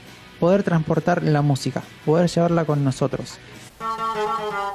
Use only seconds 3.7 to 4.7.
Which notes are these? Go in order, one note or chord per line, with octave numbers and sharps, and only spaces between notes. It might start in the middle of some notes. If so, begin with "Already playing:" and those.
A3
A3
G#3
A3
G#3
G3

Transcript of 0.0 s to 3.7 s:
poder transportar la música, poder llevarla con nosotros.